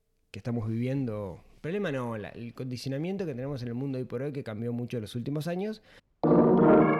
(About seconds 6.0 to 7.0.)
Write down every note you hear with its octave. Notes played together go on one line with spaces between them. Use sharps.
D#3 F3 A#3 B3 D4
F#3 A#3
D#3 G3 A3 A#3 D#4 F4
C#5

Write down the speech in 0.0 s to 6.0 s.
que estamos viviendo. Problema no, el condicionamiento que tenemos en el mundo hoy por hoy que cambió mucho en los últimos años,